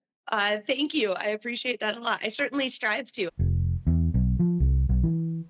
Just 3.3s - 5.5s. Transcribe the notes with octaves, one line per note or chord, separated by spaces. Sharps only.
F1
E2
B1
F3
C2
B1
E3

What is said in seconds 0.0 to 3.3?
Uh, thank you. I appreciate that a lot. I certainly strive to.